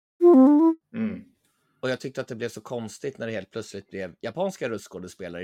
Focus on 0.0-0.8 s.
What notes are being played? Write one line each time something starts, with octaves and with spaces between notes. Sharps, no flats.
F4
C4
D4
E4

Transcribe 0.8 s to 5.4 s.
Mm. Och jag tyckte att det blev så konstigt när det helt plötsligt blev japanska röstskådespelare